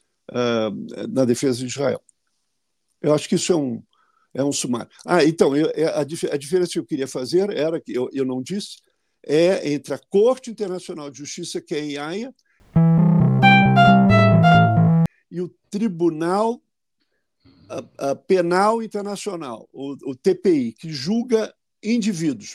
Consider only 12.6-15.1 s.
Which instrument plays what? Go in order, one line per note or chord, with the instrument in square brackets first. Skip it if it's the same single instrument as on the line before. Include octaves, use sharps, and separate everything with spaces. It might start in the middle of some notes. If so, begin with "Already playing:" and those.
[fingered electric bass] E3
G3
C3
[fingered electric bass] G3 [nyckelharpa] G5
[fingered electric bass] C3
[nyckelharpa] F5
[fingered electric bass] G3
[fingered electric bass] A2 [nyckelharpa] E5
[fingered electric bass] E3
[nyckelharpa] F5
[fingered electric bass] A2
E3